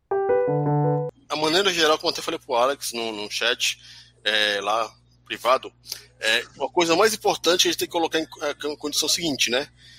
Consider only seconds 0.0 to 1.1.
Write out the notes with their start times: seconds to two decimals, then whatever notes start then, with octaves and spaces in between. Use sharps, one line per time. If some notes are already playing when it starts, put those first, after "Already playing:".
0.11 G4
0.29 B4
0.47 D3
0.66 D3
0.84 B4